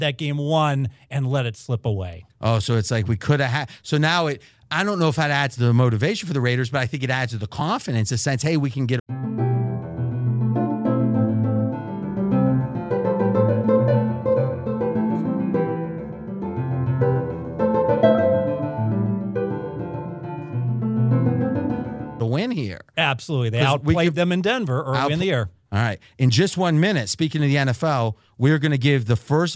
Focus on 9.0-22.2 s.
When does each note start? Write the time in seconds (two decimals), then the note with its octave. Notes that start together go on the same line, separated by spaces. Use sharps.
9.09 C3
9.23 A3
9.38 B2 E4 G4
9.53 G3
9.67 E2
9.82 E2
9.97 B2
10.11 B2
10.26 A3
10.41 A3
10.55 A3 D4 F4
10.70 A3
10.85 B2 C4 E4
11.00 A3
11.14 A2 C4
11.29 A2
11.44 A3 C4
11.58 A3
11.72 D3
11.87 G3
12.03 D2
12.17 G3
12.31 C3 C4
12.46 D2
12.61 D2
12.75 F3
12.90 G3 G4 B4
13.04 G3 A4 C5
13.19 A2 G4 B4
13.34 A2 A4 C5
13.48 A3 B4 D5
13.64 A3 A4 C5
13.78 B2
13.88 B4 D5
13.93 A3
14.08 F2
14.22 F2 C5
14.36 C3 B4 D5
14.51 F2
14.66 A3 A4 C5
14.80 E3 G4 B4
14.95 A3 E4 G4
15.10 E3 D4 F4
15.25 G3 C4
15.39 E3
15.54 E3 G4 B4
15.68 E3
15.84 D2
15.98 D2
16.12 D2
16.27 G3
16.42 F2 F4 A4
16.56 C3
16.71 F2
16.86 C3
17.01 E2 G4 B4
17.16 E2
17.30 E2
17.45 E2
17.59 A3 A4 C5
17.74 E2 A4 C5
17.88 D3 B4 D5
18.03 A3 C5 E5
18.18 G2 C5 E5
18.33 D3
18.47 D3
18.62 D3
18.77 A2
18.91 G3
19.06 G3
19.21 G3
19.35 E2 G4 B4
19.50 D3
19.65 E2
19.79 F3
19.94 D3
20.09 F3
20.23 F3
20.38 D3
20.52 B2
20.67 A3
20.82 A3
20.96 B2
21.11 E3 C4
21.26 G2 B3
21.40 A3 C4
21.55 G2 B3 D4
21.70 D2 B3
21.84 D2
21.99 D3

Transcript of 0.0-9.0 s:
that game won and let it slip away. Oh, so it's like we could have had. So now it. I don't know if that adds to the motivation for the Raiders, but I think it adds to the confidence, a sense, hey, we can get